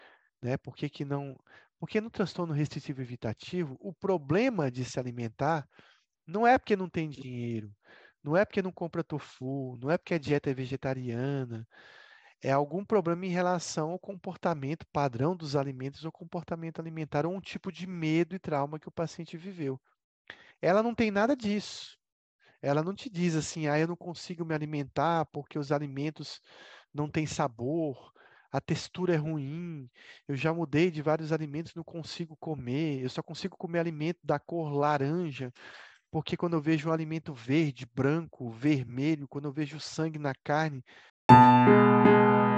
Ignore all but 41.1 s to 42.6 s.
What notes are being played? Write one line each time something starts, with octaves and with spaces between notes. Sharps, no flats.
B2 A5
G#3
G#3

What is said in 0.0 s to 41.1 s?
Né? Por que, que não. Porque no transtorno restritivo evitativo, o problema de se alimentar não é porque não tem dinheiro, não é porque não compra tofu, não é porque a dieta é vegetariana, é algum problema em relação ao comportamento padrão dos alimentos ou comportamento alimentar, ou um tipo de medo e trauma que o paciente viveu. Ela não tem nada disso. Ela não te diz assim, ah, eu não consigo me alimentar porque os alimentos não têm sabor, a textura é ruim, eu já mudei de vários alimentos, não consigo comer, eu só consigo comer alimento da cor laranja, porque quando eu vejo um alimento verde, branco, vermelho, quando eu vejo sangue na carne,